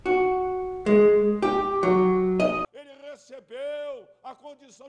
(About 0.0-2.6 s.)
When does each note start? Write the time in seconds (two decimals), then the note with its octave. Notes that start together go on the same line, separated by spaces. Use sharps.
0.06 F#4
0.86 G#3
1.42 G4
1.83 F#3
2.40 D#5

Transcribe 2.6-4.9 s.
ele recebeu a condição